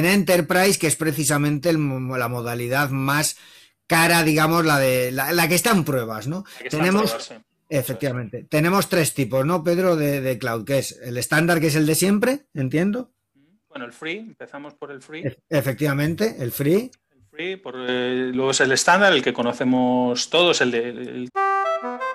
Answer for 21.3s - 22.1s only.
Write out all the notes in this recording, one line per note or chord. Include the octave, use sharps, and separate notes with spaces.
G4
E5
B3
C5